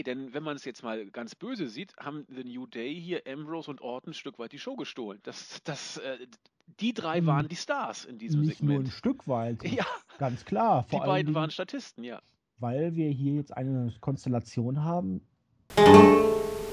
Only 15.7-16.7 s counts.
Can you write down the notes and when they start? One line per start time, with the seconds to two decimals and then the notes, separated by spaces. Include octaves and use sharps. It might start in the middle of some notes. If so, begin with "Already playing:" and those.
15.77 G#3
15.86 G2
15.94 A3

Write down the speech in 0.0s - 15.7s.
Denn wenn man es jetzt mal ganz böse sieht, haben The New Day hier Ambrose und Orton ein Stück weit die Show gestohlen. Das, das, äh, die drei hm. waren die Stars in diesem nicht Segment. Nur ein Stück weit. Ja. Ganz klar. Die beiden waren Statisten, ja. Weil wir hier jetzt eine Konstellation haben,